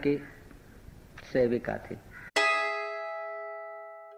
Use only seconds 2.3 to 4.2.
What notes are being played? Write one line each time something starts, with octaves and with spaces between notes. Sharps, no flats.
G#4 E5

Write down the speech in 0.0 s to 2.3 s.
की सेविका थी।